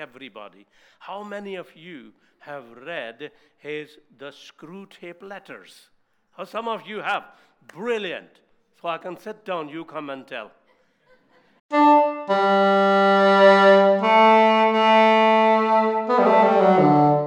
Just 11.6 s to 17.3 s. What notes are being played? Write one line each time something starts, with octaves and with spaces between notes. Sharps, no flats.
D4
G3
A3
A3
B3
G3
A3
G3
F#3
D3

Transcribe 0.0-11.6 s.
everybody. How many of you have read his The Screwtape Letters? How some of you have? Brilliant. So I can sit down, you come and tell.